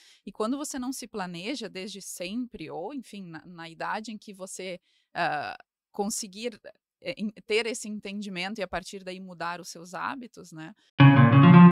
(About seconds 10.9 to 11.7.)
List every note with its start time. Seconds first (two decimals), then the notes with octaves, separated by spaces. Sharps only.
11.00 C#3
11.16 A#2
11.32 C#3
11.43 F3
11.54 F3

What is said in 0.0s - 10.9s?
E quando você não se planeja desde sempre, ou enfim, na, na idade em que você uh, conseguir ter esse entendimento e a partir daí mudar os seus hábitos, né?